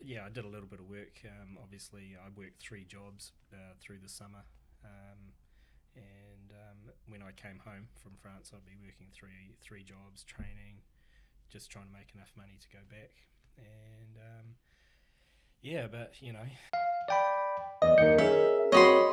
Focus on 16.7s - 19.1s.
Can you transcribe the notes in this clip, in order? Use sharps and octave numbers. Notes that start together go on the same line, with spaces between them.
F5
D5 G5 B5
E2 D5 D#5
D#2 D#3 G6 C#7
C#4 G#4 A#4 E5
C4 F#4 C#5 D#5 B5 C6